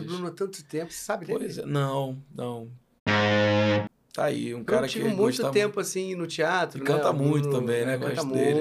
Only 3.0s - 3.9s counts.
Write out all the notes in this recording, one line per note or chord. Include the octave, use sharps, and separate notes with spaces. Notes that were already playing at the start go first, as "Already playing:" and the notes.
G#2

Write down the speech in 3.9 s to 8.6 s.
Tá aí, um Eu cara tive que muito gosta tempo assim no teatro. E né? canta O muito também, né? Canta Gosto dele.